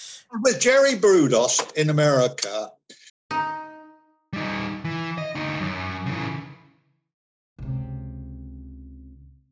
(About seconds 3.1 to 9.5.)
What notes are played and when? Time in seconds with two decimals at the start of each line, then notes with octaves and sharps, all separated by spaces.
3.31 D#4
4.33 G3 D#4
4.85 E3
5.18 D#5
5.35 D2 D#4
5.60 F#2
6.06 C#3 E3
7.59 C#2 C3